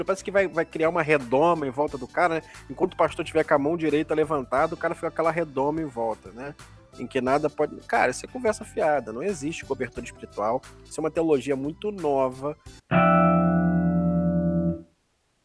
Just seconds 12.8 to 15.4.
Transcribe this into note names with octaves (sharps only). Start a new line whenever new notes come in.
E2 F3 D4 E5 G5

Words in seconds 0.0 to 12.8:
Parece que vai, vai criar uma redoma em volta do cara, né? Enquanto o pastor tiver com a mão direita levantada, o cara fica com aquela redoma em volta, né? Em que nada pode. Cara, isso é conversa fiada, não existe cobertura espiritual. Isso é uma teologia muito nova,